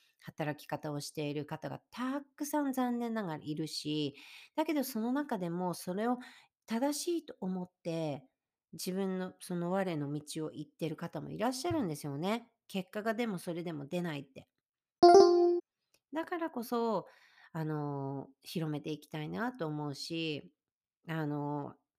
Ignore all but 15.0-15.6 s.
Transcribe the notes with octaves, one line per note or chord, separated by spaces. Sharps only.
F4
F5
G4
F4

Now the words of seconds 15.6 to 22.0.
だからこそ、あの、広めていきたいなと思うし、あの、